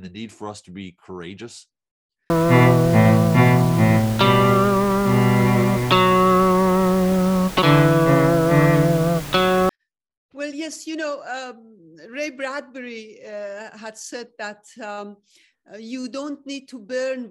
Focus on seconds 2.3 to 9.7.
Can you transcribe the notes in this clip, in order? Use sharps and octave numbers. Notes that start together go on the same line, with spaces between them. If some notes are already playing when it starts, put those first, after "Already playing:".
Already playing: E3
B2
A2
B2
A2
B2 G3
B2
F#3
F#3
D3 E3
C#3
D3
F#3